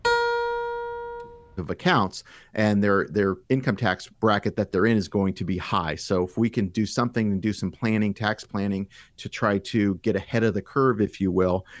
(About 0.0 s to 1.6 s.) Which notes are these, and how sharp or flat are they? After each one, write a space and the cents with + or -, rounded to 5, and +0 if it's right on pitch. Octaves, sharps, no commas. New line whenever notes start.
A#4 +25